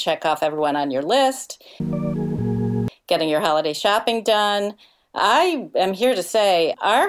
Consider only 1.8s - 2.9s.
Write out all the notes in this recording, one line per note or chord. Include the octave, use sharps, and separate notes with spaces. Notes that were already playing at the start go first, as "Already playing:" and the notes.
Already playing: D#3 F#3 A#3
D5
G#4
A#2 F#3 A#3 G#4